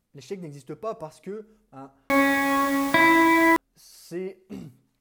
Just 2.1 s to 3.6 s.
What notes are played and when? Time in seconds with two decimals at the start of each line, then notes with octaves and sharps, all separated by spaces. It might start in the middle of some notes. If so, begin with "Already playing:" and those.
Already playing: C#4
2.94 E4